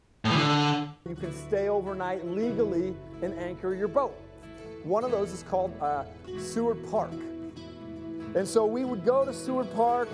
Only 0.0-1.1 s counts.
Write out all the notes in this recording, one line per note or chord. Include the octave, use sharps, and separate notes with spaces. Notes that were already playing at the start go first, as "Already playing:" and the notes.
A2
E3
D3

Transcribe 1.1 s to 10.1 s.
you can stay overnight legally and anchor your boat. One of those is called uh, Seward Park. And so we would go to Seward Park